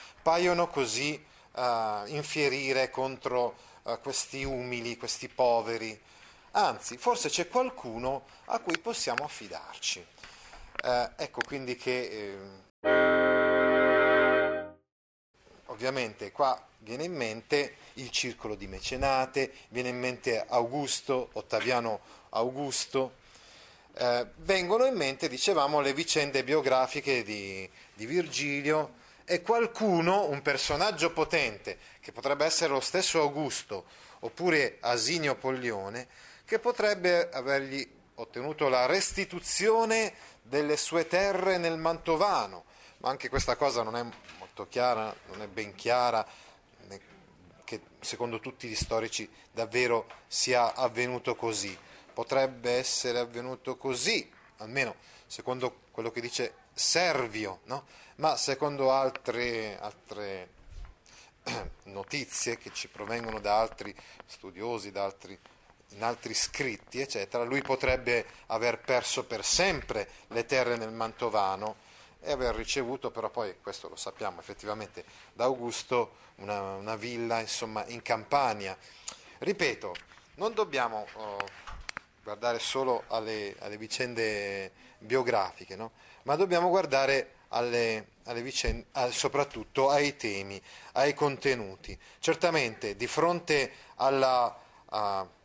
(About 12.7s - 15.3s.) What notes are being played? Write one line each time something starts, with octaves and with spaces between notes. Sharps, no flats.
F2 C3 C4 D#4